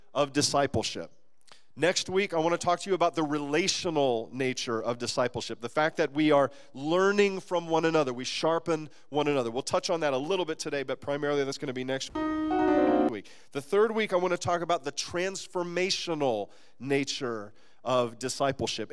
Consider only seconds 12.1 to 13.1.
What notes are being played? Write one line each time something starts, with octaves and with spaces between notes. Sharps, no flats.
D#4
F#4
D#4
D4
C4
A#3